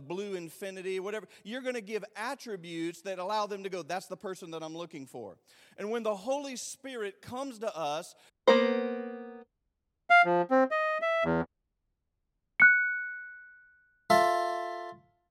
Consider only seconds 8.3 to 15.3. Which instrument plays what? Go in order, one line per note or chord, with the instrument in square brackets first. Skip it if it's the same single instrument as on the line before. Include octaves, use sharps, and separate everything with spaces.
[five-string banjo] A#3 B3 A#4 C5
[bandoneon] F5
F3
C4
D#5
E5
E2
[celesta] F#6 C#7
[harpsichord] F4 A4 E5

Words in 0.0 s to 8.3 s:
blue Infiniti, whatever. You're going to give attributes that allow them to go, that's the person that I'm looking for. And when the Holy Spirit comes to us,